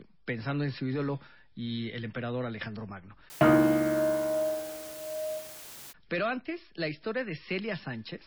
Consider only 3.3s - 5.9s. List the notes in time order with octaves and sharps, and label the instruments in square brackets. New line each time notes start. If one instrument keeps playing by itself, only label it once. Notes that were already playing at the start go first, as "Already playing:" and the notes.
[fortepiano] C#2 A#3 F6 [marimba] D#4 E4 [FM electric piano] D#5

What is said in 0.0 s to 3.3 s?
pensando en su ídolo y el emperador Alejandro Magno.